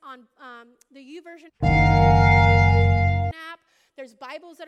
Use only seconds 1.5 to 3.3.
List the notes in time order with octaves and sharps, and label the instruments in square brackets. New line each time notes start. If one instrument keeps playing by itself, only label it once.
[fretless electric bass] F#1 D#3 [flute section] A#4 F#5 G#5 [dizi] F5